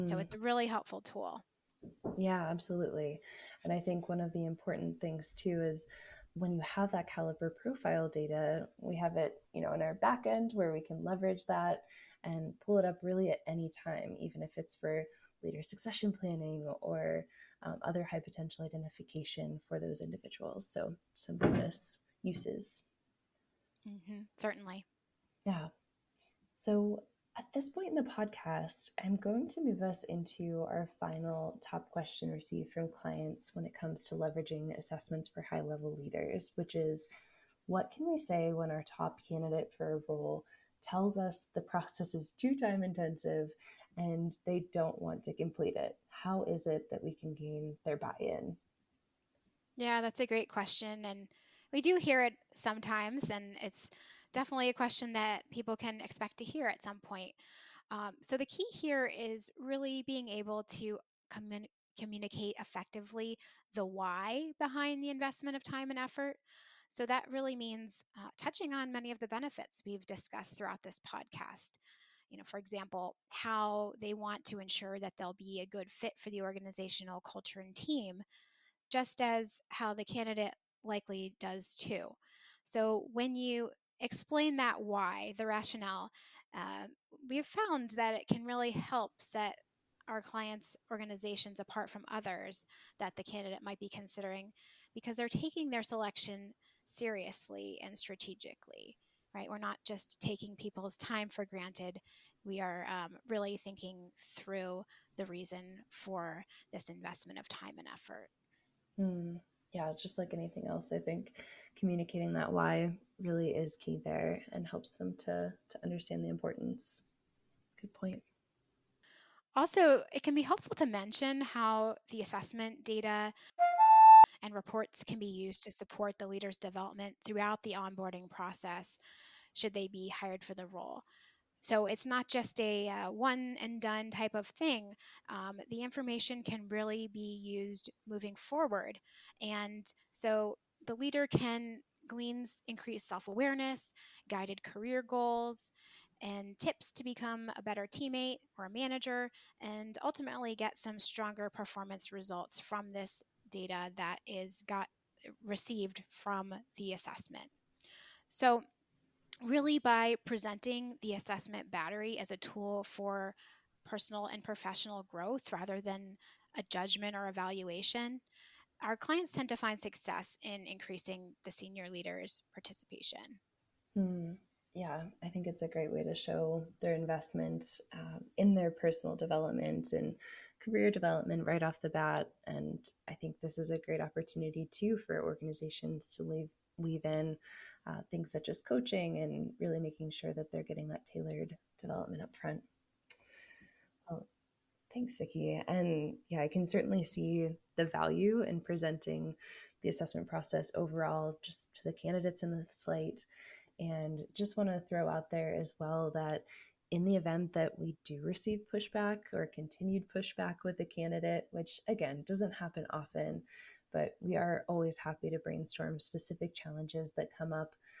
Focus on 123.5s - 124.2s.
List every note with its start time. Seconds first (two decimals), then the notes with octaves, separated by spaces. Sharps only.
123.59 F5
123.78 A5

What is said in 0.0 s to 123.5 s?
So it's a really helpful tool. Yeah, absolutely. And I think one of the important things too is when you have that caliper profile data, we have it, you know, in our backend where we can leverage that and pull it up really at any time, even if it's for leader succession planning or um, other high potential identification for those individuals. So, some bonus uses. Mm-hmm, certainly. Yeah. So, at this point in the podcast, I'm going to move us into our final top question received from clients when it comes to leveraging assessments for high level leaders, which is what can we say when our top candidate for a role tells us the process is too time intensive and they don't want to complete it? How is it that we can gain their buy in? Yeah, that's a great question. And we do hear it sometimes, and it's definitely a question that people can expect to hear at some point. Um, so, the key here is really being able to commun- communicate effectively the why behind the investment of time and effort. So, that really means uh, touching on many of the benefits we've discussed throughout this podcast you know, for example, how they want to ensure that they'll be a good fit for the organizational culture and team, just as how the candidate likely does too. So when you explain that why, the rationale, uh, we've found that it can really help set our clients' organizations apart from others that the candidate might be considering because they're taking their selection seriously and strategically. Right? We're not just taking people's time for granted. We are um, really thinking through the reason for this investment of time and effort. Mm, yeah, just like anything else, I think communicating that why really is key there and helps them to to understand the importance. Good point. Also, it can be helpful to mention how the assessment data